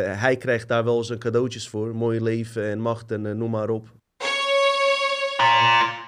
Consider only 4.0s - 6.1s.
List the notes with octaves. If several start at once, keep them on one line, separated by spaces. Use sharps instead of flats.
C#5
F4 A#5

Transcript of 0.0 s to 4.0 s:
hij krijgt daar wel zijn cadeautjes voor. Mooi leven en macht en eh, noem maar op.